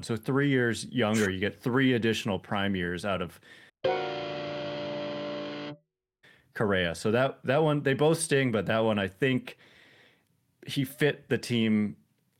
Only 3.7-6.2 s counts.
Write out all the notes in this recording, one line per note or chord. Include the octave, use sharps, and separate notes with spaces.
D3 F4 F#4 A#4 C5 D5 F#5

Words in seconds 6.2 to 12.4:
Correa. So that that one they both sting, but that one I think he fit the team